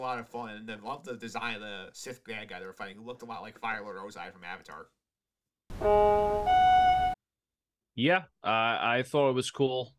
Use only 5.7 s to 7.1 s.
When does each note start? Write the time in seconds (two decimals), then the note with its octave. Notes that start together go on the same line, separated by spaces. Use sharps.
5.81 G#3
6.47 F#5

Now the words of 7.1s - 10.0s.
Yeah, uh, I thought it was cool.